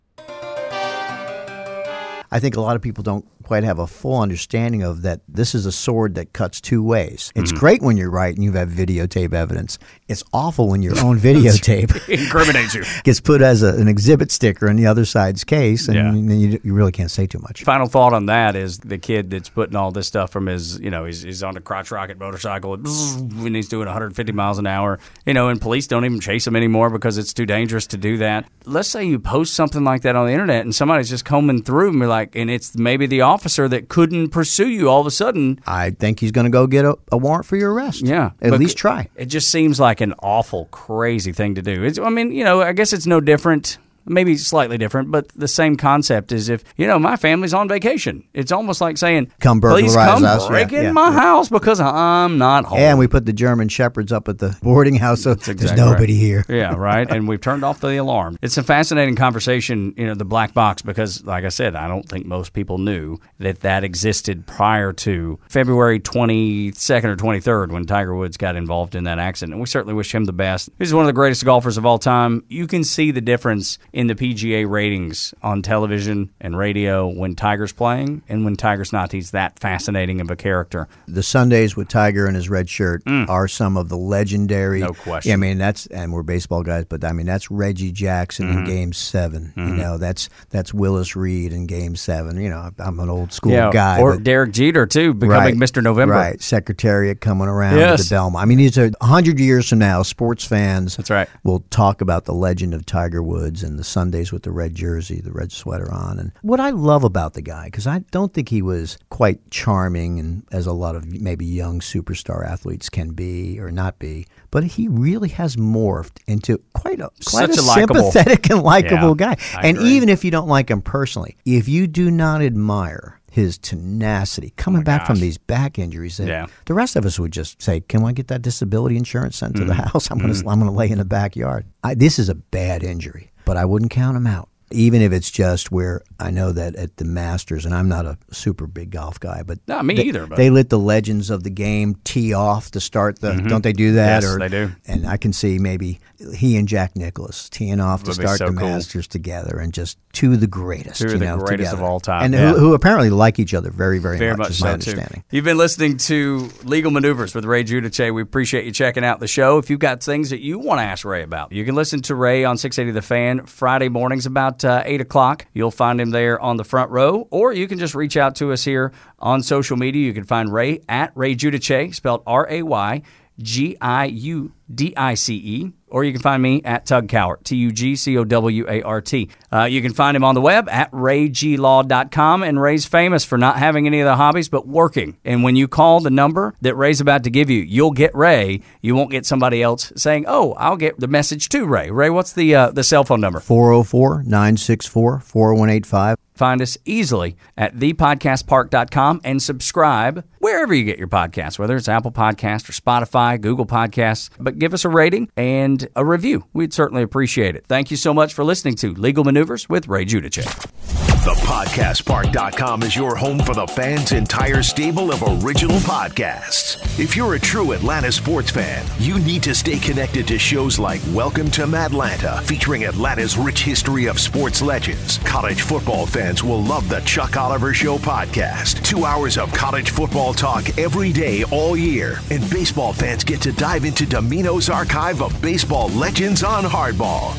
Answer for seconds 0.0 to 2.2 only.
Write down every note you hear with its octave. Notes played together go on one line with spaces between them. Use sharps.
D#4
D4 F4
D4 F4
C4 D#4
B3 D4 D#4 G4 D5 G5
B3
G#3 C4
G3 B3
G#3
G3
G3
G3 G#3 D4 G#4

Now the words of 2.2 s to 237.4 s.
I think a lot of people don't quite have a full understanding of that this is a sword that cuts two ways. It's Mm-hmm. great when you're right and you have videotape evidence. It's awful when your own videotape Incriminates you. gets put as a, an exhibit sticker in the other side's case and Yeah. you, you really can't say too much. Final thought on that is the kid that's putting all this stuff from his, you know, he's, he's on a crotch rocket motorcycle and he's doing 150 miles an hour, you know, and police don't even chase him anymore because it's too dangerous to do that. Let's say you post something like that on the internet and somebody's just combing through and be like, and it's maybe the officer that couldn't pursue you all of a sudden. I think he's going to go get a, a warrant for your arrest. Yeah. At least try. It just seems like an awful, crazy thing to do. It's, I mean, you know, I guess it's no different. Maybe slightly different, but the same concept is if, you know, my family's on vacation. It's almost like saying, Come Please burglarize come us." Yeah, break in yeah, my yeah. house because I'm not home. And we put the German shepherds up at the boarding house, so there's nobody right. here. Yeah, right. And we've turned off the alarm. It's a fascinating conversation, you know, the black box, because, like I said, I don't think most people knew that that existed prior to February 22nd or 23rd when Tiger Woods got involved in that accident. And we certainly wish him the best. He's one of the greatest golfers of all time. You can see the difference in the PGA ratings on television and radio when Tiger's playing and when Tiger's not. He's that fascinating of a character. The Sundays with Tiger in his red shirt are some of the legendary. Mm. No question. Yeah, I mean that's and we're baseball guys, but I mean that's Reggie Jackson Mm-hmm. in Game 7 You know that's that's Willis Reed in Game Seven. You know I'm an old school yeah, guy. or but- Derek Jeter too, becoming Mr. November. Right, Secretariat coming around Yes. to the Belmont. I mean, these are hundred years from now. Sports fans, That's right. will talk about the legend of Tiger Woods and the Sundays with the red jersey, the red sweater on, and what I love about the guy because I don't think he was quite charming and as a lot of maybe young superstar athletes can be or not be, but he really has morphed into quite a quite Such a, a sympathetic and likable Yeah, guy. I and agree. even if you don't like him personally, if you do not admire his tenacity coming oh back from these back injuries, that Yeah. the rest of us would just say, "Can I get that disability insurance sent to the mm. house? I'm going to mm. I'm going to lay in the backyard." I, this is a bad injury, but I wouldn't count him out. Even if it's just where I know that at the Masters, and I'm not a super big golf guy, but No, me they, either, but- They let the legends of the game tee off to start the. Don't they do that? Mm-hmm. Yes, they do. And I can see maybe he and Jack Nicklaus teeing off to start so the cool. Masters together, and just two of the greatest, Two of you the know, greatest of all time, and yeah. who, who apparently like each other very, very, Very much. much is my understanding. too. You've been listening to Legal Maneuvers with Ray Giudice. We appreciate you checking out the show. If you've got things that you want to ask Ray about, you can listen to Ray on 680 The Fan Friday mornings about uh, 8 o'clock. You'll find him there on the front row, or you can just reach out to us here on social media. You can find Ray at Ray Giudice, spelled R A Y G I U D I C E, or you can find me at Tug Cowart, T U G C O W A R T. Uh, you can find him on the web at rayglaw.com. And Ray's famous for not having any of the hobbies, but working. And when you call the number that Ray's about to give you, you'll get Ray. You won't get somebody else saying, "Oh, I'll get the message to Ray." Ray, what's the uh, the cell phone number? 404 964 4185. Find us easily at thepodcastpark.com and subscribe wherever you get your podcasts, whether it's Apple Podcasts or Spotify, Google Podcasts. But give us a rating and a review. We'd certainly appreciate it. Thank you so much for listening to Legal Maneuvers with Ray Giudice. ThePodcastPark.com is your home for the fans' entire stable of original podcasts. If you're a true Atlanta sports fan, you need to stay connected to shows like Welcome to Madlanta, featuring Atlanta's rich history of sports legends. College football fans will love the Chuck Oliver Show podcast. Two hours of college football talk every day, all year. And baseball fans get to dive into Domino's archive of baseball legends on Hardball.